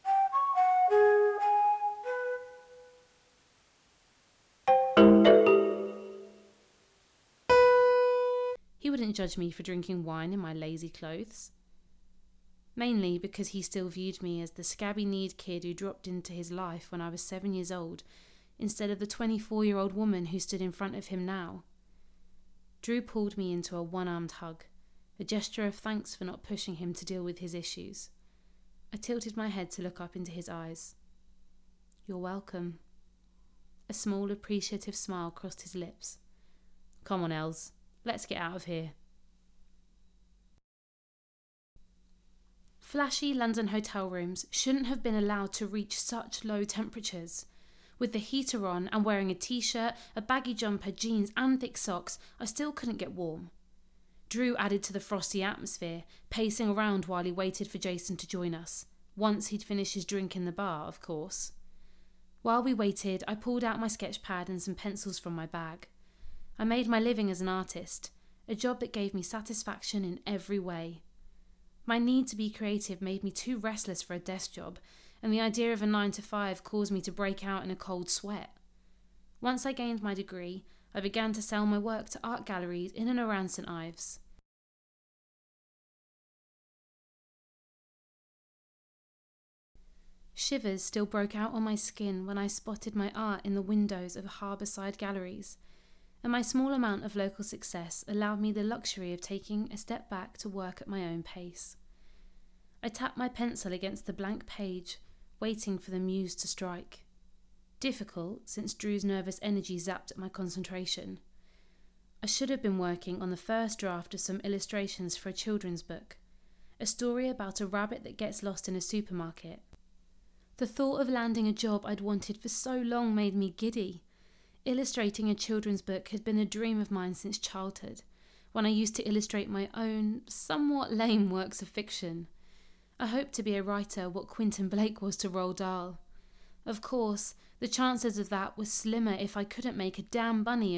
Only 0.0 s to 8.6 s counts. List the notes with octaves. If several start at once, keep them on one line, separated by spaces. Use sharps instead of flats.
G5
C#6
F#5
G#4
G#5
B4
C5 G5
G#3 E4 G4 A#4 C5
F#4 A4 B4 D5 E5
G4
B4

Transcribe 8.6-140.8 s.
He wouldn't judge me for drinking wine in my lazy clothes. Mainly because he still viewed me as the scabby kneed kid who dropped into his life when I was seven years old, instead of the 24 year old woman who stood in front of him now. Drew pulled me into a one armed hug a gesture of thanks for not pushing him to deal with his issues. I tilted my head to look up into his eyes. You're welcome. A small, appreciative smile crossed his lips. Come on, Els. Let's get out of here. Flashy London hotel rooms shouldn't have been allowed to reach such low temperatures. With the heater on and wearing a t shirt, a baggy jumper, jeans, and thick socks, I still couldn't get warm. Drew added to the frosty atmosphere, pacing around while he waited for Jason to join us. Once he'd finished his drink in the bar, of course. While we waited, I pulled out my sketch pad and some pencils from my bag. I made my living as an artist, a job that gave me satisfaction in every way. My need to be creative made me too restless for a desk job, and the idea of a 9 to 5 caused me to break out in a cold sweat. Once I gained my degree, I began to sell my work to art galleries in and around St Ives. Shivers still broke out on my skin when I spotted my art in the windows of harbourside galleries, and my small amount of local success allowed me the luxury of taking a step back to work at my own pace. I tapped my pencil against the blank page, waiting for the muse to strike. Difficult, since Drew's nervous energy zapped at my concentration. I should have been working on the first draft of some illustrations for a children's book, a story about a rabbit that gets lost in a supermarket the thought of landing a job I'd wanted for so long made me giddy. Illustrating a children's book had been a dream of mine since childhood, when I used to illustrate my own, somewhat lame works of fiction. I hoped to be a writer what Quentin Blake was to Roald Dahl. Of course, the chances of that were slimmer if I couldn't make a damn bunny